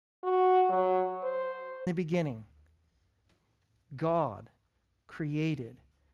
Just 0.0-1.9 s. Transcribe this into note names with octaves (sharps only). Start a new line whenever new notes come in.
F#4
F#3
C5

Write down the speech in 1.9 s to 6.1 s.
the beginning, God created